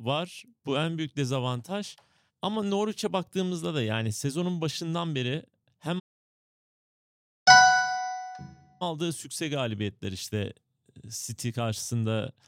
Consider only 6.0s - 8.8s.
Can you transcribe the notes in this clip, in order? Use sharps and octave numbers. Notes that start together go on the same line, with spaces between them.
F#5 B5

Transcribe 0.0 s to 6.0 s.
var. Bu en büyük dezavantaj. Ama Norwich'e baktığımızda da yani sezonun başından beri hem